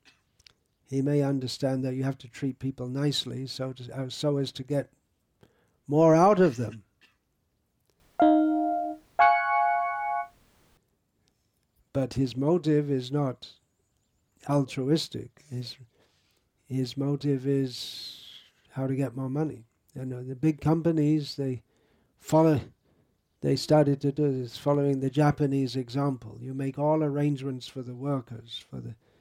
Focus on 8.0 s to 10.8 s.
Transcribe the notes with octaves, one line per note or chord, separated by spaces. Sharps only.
D#4 F5
F5 G#5 C#6 F#6 C#7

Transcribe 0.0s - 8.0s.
He may understand that you have to treat people nicely so, to, uh, so as to get more out of them.